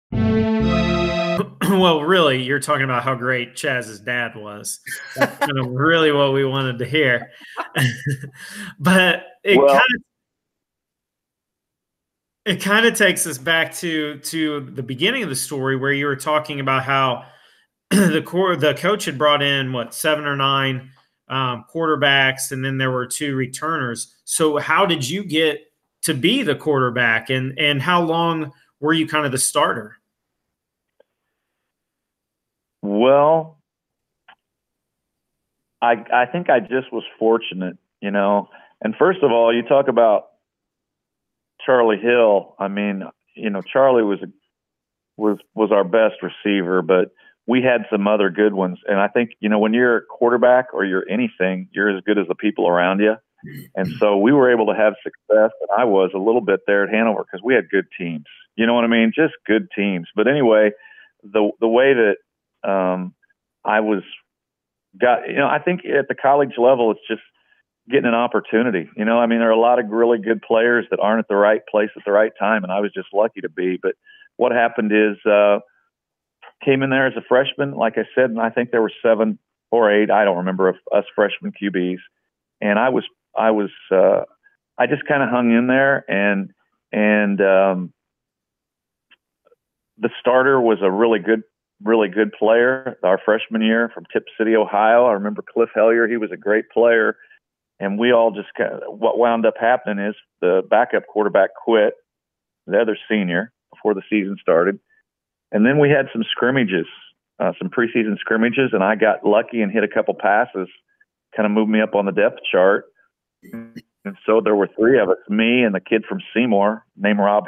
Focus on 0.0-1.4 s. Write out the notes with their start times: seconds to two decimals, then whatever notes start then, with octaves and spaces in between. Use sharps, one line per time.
0.12 F#1 G2 B2 A3
0.60 C#2 F3 E5 D#6